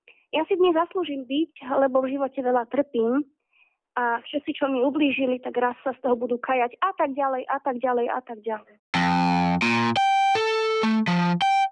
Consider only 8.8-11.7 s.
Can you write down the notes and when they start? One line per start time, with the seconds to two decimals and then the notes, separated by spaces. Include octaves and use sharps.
8.95 F2
9.62 A#2
9.97 G5
10.35 A4
10.83 A3
11.08 F3
11.42 G5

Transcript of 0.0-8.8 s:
ja si dnes zaslúžim byť, lebo v živote veľa trpím a všetci, čo mi ublížili, tak raz sa z toho budú kajať a tak ďalej, a tak ďalej, a tak ďalej.